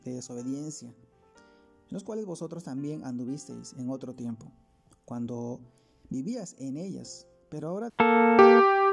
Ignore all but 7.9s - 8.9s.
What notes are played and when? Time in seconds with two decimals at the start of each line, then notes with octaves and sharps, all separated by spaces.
8.00 A#3 A4
8.39 G4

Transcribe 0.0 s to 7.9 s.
de desobediencia, en los cuales vosotros también anduvisteis en otro tiempo, cuando vivías en ellas, pero ahora